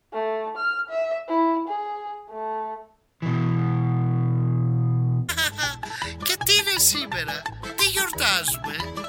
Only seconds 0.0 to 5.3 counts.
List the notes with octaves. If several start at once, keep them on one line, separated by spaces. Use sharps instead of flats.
A3
F6
E5
E4
G#4
A3
B2 E3